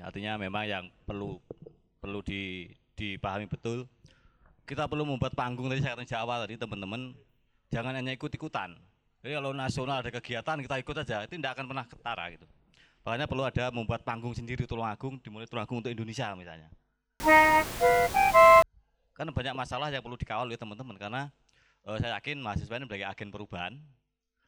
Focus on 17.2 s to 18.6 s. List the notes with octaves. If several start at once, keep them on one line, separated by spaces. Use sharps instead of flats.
D#4 A#5
B4 F5
G5 G#5
E5 C6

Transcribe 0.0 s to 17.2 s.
Artinya memang yang perlu perlu di, dipahami betul. Kita perlu membuat panggung tadi saya katakan Jawa tadi teman-teman. Jangan hanya ikut-ikutan jadi kalau nasional ada kegiatan kita ikut aja, itu tidak akan pernah ketara gitu. Makanya perlu ada membuat panggung sendiri Tulungagung, dimulai Tulungagung untuk Indonesia misalnya.